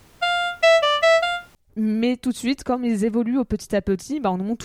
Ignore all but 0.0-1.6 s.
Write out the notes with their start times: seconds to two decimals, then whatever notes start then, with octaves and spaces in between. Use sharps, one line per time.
0.22 F5
0.63 E5
0.82 D5
1.03 E5
1.22 F5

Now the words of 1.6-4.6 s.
Mais tout de suite, comme ils évoluent au petit à petit, bah, on nous montre